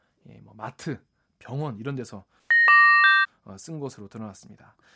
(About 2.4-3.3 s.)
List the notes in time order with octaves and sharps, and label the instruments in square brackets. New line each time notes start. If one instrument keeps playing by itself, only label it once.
[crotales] A#6
D6 A#6
G6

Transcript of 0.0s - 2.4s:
예, 뭐 마트, 병원 이런 데서